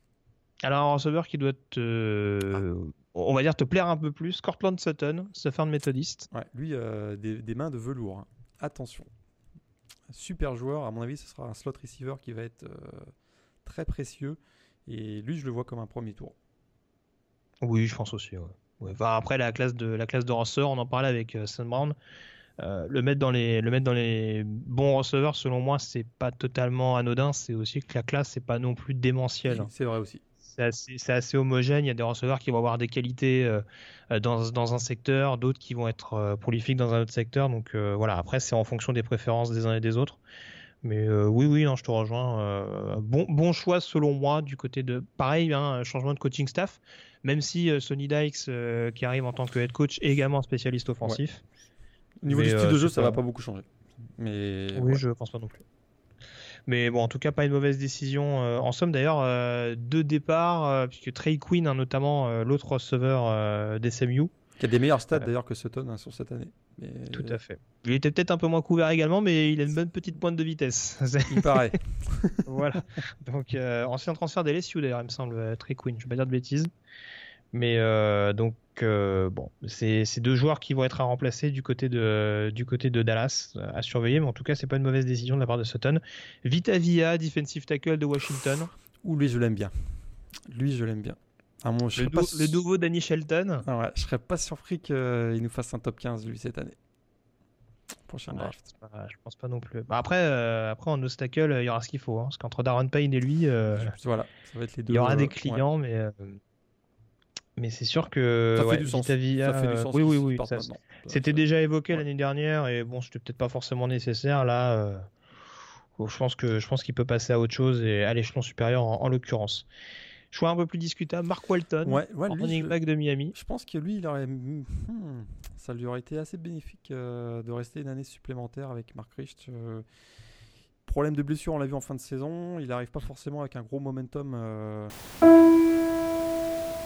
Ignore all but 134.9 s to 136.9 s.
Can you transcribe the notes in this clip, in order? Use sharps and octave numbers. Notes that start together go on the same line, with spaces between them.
E4